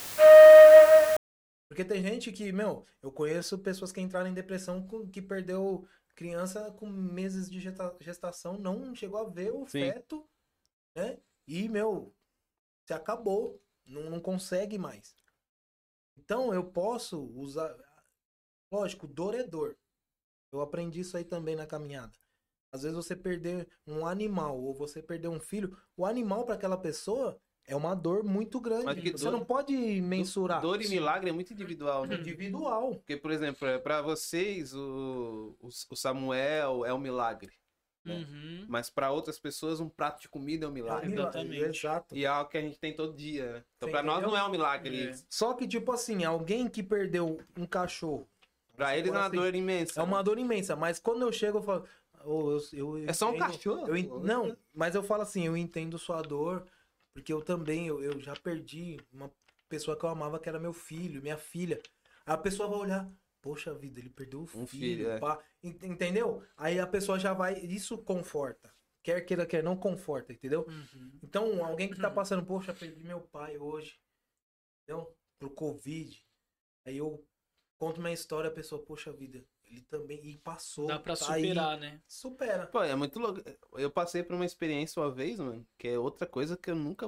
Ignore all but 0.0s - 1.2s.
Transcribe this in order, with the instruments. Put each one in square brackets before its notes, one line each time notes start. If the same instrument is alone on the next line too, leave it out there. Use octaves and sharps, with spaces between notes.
[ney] D#5